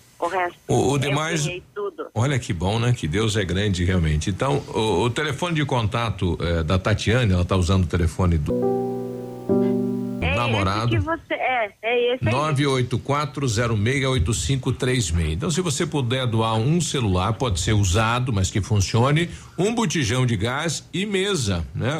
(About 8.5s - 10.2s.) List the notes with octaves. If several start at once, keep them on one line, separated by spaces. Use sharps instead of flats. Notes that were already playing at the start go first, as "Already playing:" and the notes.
Already playing: B2 F#3 B4
G4
B2 G3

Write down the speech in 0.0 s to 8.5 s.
O resto. O- o eu demais-. Olha que bom, né? Que Deus é grande realmente. Então, o, o telefone de contato eh, da Tatiane, ela tá usando o telefone do